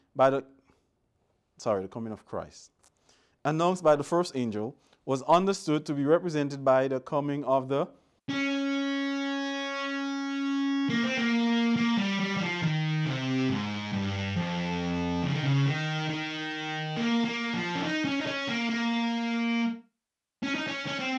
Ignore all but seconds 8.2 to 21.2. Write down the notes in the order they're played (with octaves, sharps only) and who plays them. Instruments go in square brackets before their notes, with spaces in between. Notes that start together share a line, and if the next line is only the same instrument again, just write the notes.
[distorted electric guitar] C#4
A#3
C4
A#3
A#3
G3
G3
G3
F3
D#3
C3
G#2
G2
F2
C#3
D#3
C#3
D#3
D#3
A#3
A#3
F3
C#4
D#4
C#4
D#4
C#4
A#3
A#3
C#4
D#4
C#4
C#4
C4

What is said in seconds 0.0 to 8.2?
by the, sorry, the coming of Christ. Announced by the first angel was understood to be represented by the coming of the